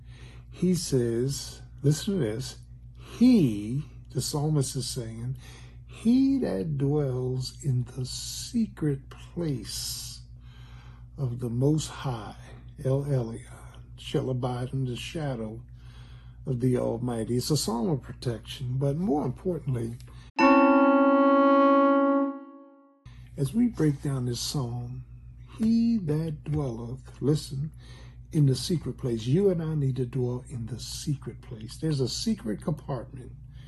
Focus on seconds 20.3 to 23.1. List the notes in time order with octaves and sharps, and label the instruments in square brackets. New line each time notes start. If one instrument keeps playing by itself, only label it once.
[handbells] C4 E4 A5 [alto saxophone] C#4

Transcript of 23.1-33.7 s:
as we break down this psalm, he that dwelleth, listen, in the secret place. You and I need to dwell in the secret place. There's a secret compartment.